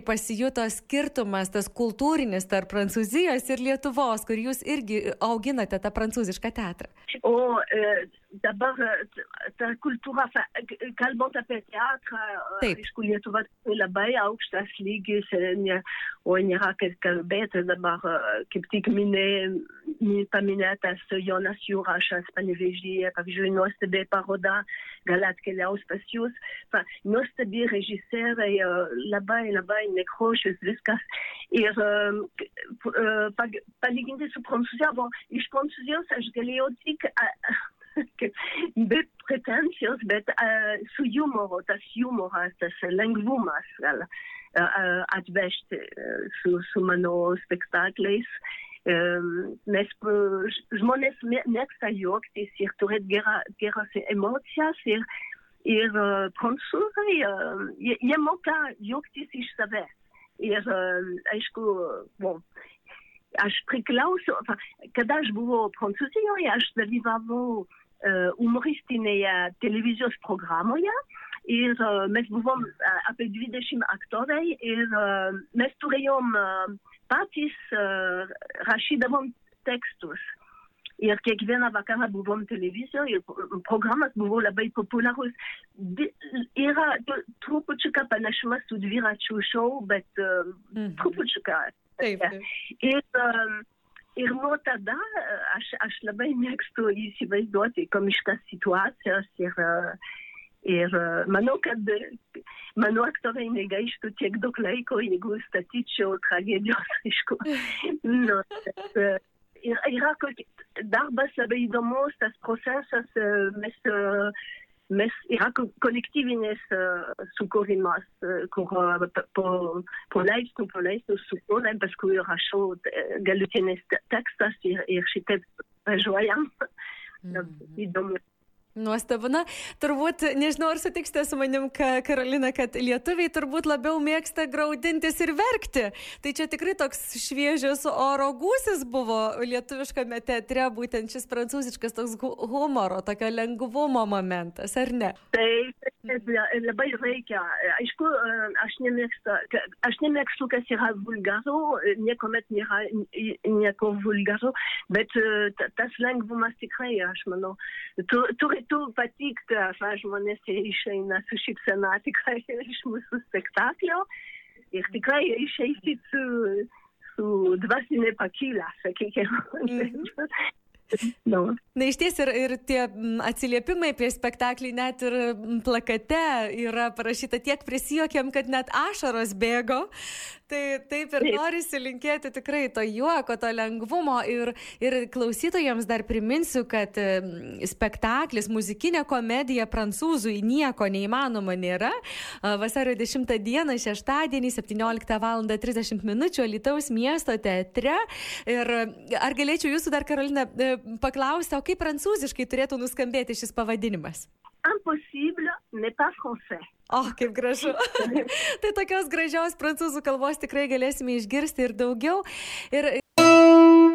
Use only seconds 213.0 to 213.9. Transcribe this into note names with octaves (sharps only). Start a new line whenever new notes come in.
E4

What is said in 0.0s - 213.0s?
pasijuto skirtumas, tas kultūrinis tarp Prancūzijos ir Lietuvos, kur jūs irgi auginate tą prancūzišką teatrą? O e, dabar ta kultūra, kalbant apie teatrą, aišku, Lietuva labai aukštas lygis, ne, o nėra kad kalbėti dabar, kaip tik minė, paminėtas Jonas Jurašas panevežyje, pavyzdžiui, nuostabi paroda, gal atkeliaus pas jūs, nuostabi režisieriai, labai labai nekrošius viskas. Ir uh, uh, palyginti su Prancūzija, bon, iš Prancūzijos aš galėjau tik uh, be pretensijos, bet uh, su humoru, tas humoras, tas lengvumas gal uh, atvežti uh, su, su mano spektakliais. Um, mes žmonės mėgsta juoktis ir turėti gera, geras emocijas ir, ir uh, prancūzai, uh, jie moka juoktis iš savęs. Ir uh, aišku, bon, aš priklausiu, kada aš buvau Prancūzijoje, aš dalyvavau uh, humoristinėje televizijos programoje ir uh, mes buvom uh, apie 20 aktoriai ir uh, mes turėjom uh, patys uh, rašydavom tekstus. Ir kiekvieną vakarą buvom televizijoje programas buvo labai populiarus. Yra trupučiuką panašumas su dviračių šou, bet uh, mm. trupučiuką Taip. taip. Ir, um, ir nuo tada aš, aš labai mėgstu įsivaizduoti komiškas situacijas ir, ir manau, kad mano aktoriai negaištų tiek daug laiko, jeigu statyčiau tragedijos, aišku. no, bet, ir, yra darbas labai įdomus, tas procesas, mes mes yra kolektyvinės uh, sukūrimas, uh, kur uh, po, po leistų, po leistų sukūrėm, paskui rašau galutinis tekstas ir, ir šitaip važiuojam. Mm -hmm. Įdomu. Nuostabu. Na, turbūt, nežinau, ar sutiksite su manim, ka, Karolina, kad lietuviai turbūt labiau mėgsta graudintis ir verkti. Tai čia tikrai toks šviežias oro gūsis buvo lietuviškame teatre, būtent šis prancūziškas toks humoro, tokio lengvumo momentas, ar ne? Taip, labai reikia. Aišku, aš nemėgstu, aš nemėgstu kas yra vulgaru, niekuomet nėra nieko vulgaru, bet tas lengvumas tikrai, aš manau, turi tu patikti, aš žmonės išeina su šypsena tikrai iš mūsų spektaklio ir tikrai išeiti su, su dvasinė pakyla, sakykime. Mm -hmm. No. Na iš ties ir, ir tie atsiliepimai apie spektaklį net ir plakate yra parašyta tiek prisijokiam, kad net ašaros bėgo. Tai taip ir norisi linkėti tikrai to juoko, to lengvumo. Ir, ir klausytojams dar priminsiu, kad spektaklis, muzikinė komedija prancūzui nieko neįmanoma nėra. Vasario 10 dieną, šeštadienį, 17 val. 30 min. Lietuvos miesto teatre. Ir ar galėčiau jūsų dar, Karolina, e, paklausti, o kaip prancūziškai turėtų nuskambėti šis pavadinimas? Impossible, ne pas français. O, kaip gražu. tai tokios gražios prancūzų kalbos tikrai galėsime išgirsti ir daugiau. Ir,